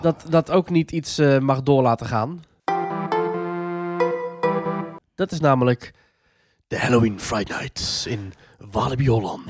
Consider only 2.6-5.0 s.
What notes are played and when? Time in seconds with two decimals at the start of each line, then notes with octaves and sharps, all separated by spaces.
2.68 F3 G4
2.90 E3 G3
3.12 F3 A4
3.34 F3
4.00 B4
4.43 E3 G3 B4
4.65 E3 G3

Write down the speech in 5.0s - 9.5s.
Dat is namelijk de Halloween Friday Nights in Walibi Holland.